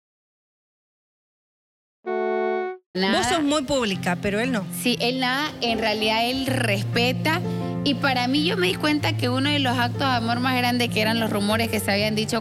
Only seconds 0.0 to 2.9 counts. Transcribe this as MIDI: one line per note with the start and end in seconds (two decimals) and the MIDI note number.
2.07 2.63 57
2.07 2.72 66